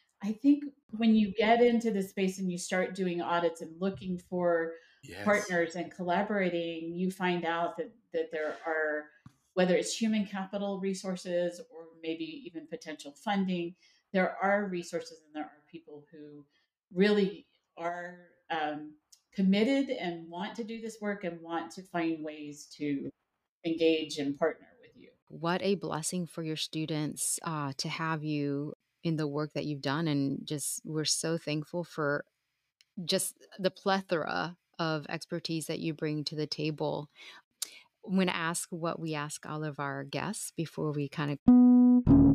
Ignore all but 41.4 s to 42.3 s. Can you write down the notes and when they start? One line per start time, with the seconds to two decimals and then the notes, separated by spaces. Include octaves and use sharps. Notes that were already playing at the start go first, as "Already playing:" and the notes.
41.48 B3
42.07 D#1 D2 C#4